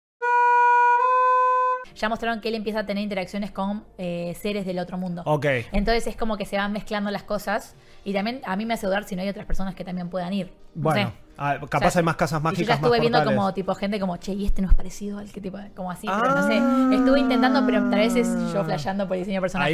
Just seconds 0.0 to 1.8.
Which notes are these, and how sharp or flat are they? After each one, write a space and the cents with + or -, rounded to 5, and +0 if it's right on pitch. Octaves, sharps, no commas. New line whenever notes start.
B4 -35
B4 +45